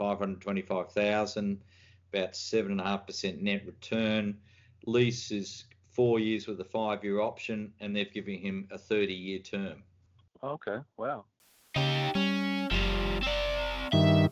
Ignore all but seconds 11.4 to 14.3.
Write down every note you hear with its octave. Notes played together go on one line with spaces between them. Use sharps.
C#3 D#4 G4
G3 C#4
F#1 F3 G3
C4 D5
G2 D#3 E5